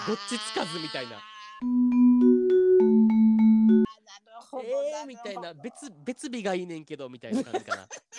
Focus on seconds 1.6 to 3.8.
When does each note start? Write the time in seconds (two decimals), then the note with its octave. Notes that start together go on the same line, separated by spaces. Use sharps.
1.62 B3
1.92 B3
2.21 F#4
2.50 F#4
2.80 A3
3.10 A3
3.39 A3
3.69 F#4